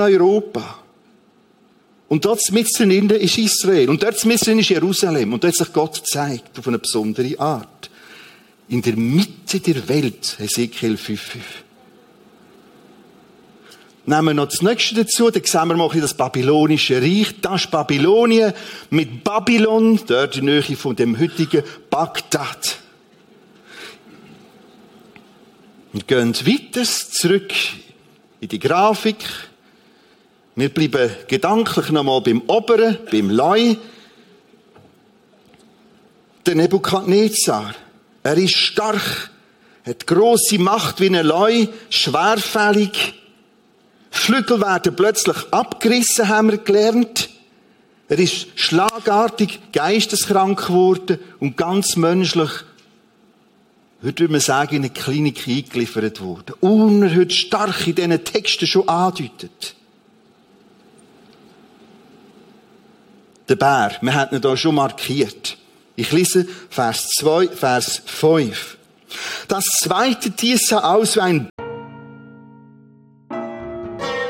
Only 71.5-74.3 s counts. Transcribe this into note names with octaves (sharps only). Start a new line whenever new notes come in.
A2 C#3 A#4
A#2 E5
D1 C3 F4
E1 A2 G#3
C4 A#4 B4 C#5 G5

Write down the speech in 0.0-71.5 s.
Europa. Und dort mitten ist Israel. Und dort mitten ist Jerusalem. Und dort hat sich Gott gezeigt, auf eine besondere Art. In der Mitte der Welt, Ezekiel 5,5. Nehmen wir noch das nächste dazu, dann sehen wir mal das babylonische Reich. Das ist Babylonien mit Babylon, dort in der Nähe von dem heutigen Bagdad. Wir gehen weiter zurück in die Grafik. Wir bleiben gedanklich nochmal beim Oberen, beim Leu. Der Nebukadnezar. Er ist stark, hat große Macht wie ein Leu, schwerfällig, Flügel werden plötzlich abgerissen, haben wir gelernt. Er ist schlagartig geisteskrank geworden und ganz menschlich, würde man sagen, in eine Klinik eingeliefert worden. Unerhört stark in diesen Texten schon andeutet. Der Bär, wir hatten ihn da schon markiert. Ich lese Vers 2, Vers 5. Das zweite Tier sah aus wie ein